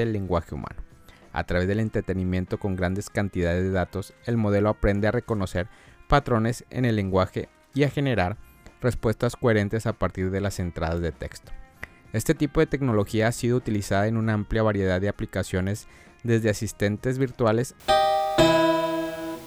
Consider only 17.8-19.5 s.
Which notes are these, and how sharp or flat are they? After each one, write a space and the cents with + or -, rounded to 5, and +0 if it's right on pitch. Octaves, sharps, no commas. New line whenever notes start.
G4 +0 D#5 +0
E3 -20 E4 +0 D#5 +45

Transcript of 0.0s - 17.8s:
el lenguaje humano. A través del entretenimiento con grandes cantidades de datos, el modelo aprende a reconocer patrones en el lenguaje y a generar respuestas coherentes a partir de las entradas de texto. Este tipo de tecnología ha sido utilizada en una amplia variedad de aplicaciones desde asistentes virtuales